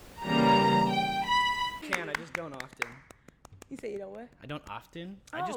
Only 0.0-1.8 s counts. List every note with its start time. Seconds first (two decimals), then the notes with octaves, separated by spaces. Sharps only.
0.23 C#3 E3 G3 A#3 A#5
0.92 G5
1.26 B5